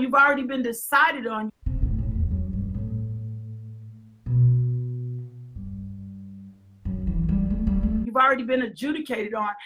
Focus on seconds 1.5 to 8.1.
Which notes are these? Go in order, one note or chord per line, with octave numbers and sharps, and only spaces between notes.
C3
A2
A2
E2
F#2
G2
A2
B2
G2
F#2
E3
G3
A3
G3
A3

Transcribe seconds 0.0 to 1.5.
You've already been decided on.